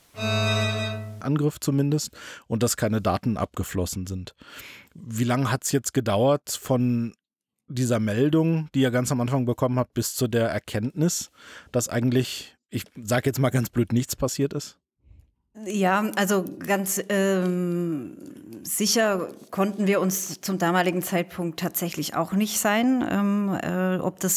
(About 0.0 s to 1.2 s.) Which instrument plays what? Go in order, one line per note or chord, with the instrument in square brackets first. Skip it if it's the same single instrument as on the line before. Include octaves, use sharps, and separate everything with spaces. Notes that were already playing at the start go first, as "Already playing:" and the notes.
[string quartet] G#2 A3 E5 D#6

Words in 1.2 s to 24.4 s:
Angriff zumindest und dass keine Daten abgeflossen sind. Wie lange hat es jetzt gedauert von dieser Meldung, die ihr ganz am Anfang bekommen habt, bis zu der Erkenntnis, dass eigentlich, ich sage jetzt mal ganz blöd, nichts passiert ist? Ja, also ganz ähm, sicher konnten wir uns zum damaligen Zeitpunkt tatsächlich auch nicht sein, ähm, äh, ob das